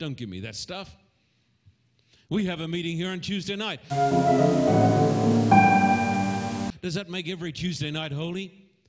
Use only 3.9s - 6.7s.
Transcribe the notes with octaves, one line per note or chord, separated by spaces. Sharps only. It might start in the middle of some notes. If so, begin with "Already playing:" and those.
Already playing: C#3 F5
F2
E5
D3 D#5
A1 F#5
D3
A#3
G2 G5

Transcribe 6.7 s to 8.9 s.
Does that make every Tuesday night holy?